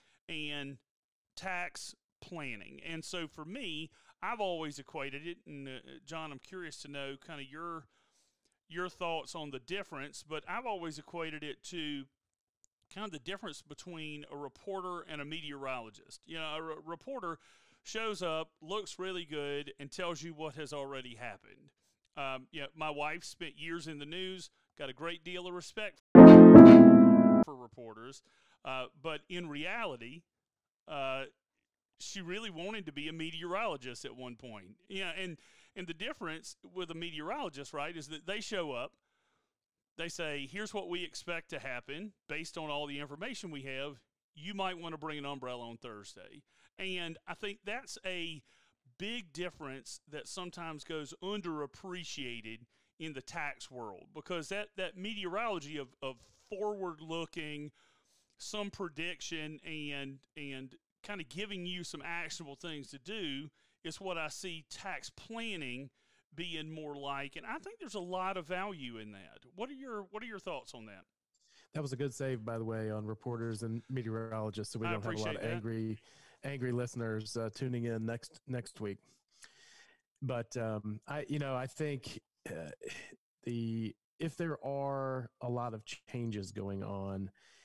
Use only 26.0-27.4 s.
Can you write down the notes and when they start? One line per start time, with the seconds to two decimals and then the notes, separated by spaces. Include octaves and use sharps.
26.15 F3 A3 C4 D#4
26.54 B2 G#3 C4 E4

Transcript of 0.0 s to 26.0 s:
and tax planning. And so for me, I've always equated it. And uh, Jon, I'm curious to know kind of your your thoughts on the difference. But I've always equated it to kind of the difference between a reporter and a meteorologist. You know, a re- reporter shows up, looks really good, and tells you what has already happened. Um, yeah, my wife spent years in the news, got a great deal of respect